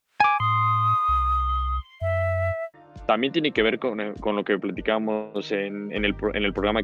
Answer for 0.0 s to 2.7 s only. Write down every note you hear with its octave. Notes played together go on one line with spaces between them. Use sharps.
G#5 D6
A2 C6 D#6
C2
F#2 E5